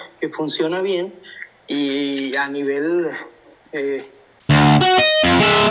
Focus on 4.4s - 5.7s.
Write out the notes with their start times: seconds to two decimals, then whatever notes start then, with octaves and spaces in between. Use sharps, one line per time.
4.50 D2
4.81 F#4
4.98 D#5
5.24 F2
5.40 G#3 E5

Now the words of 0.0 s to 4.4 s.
que funciona bien y a nivel, eh,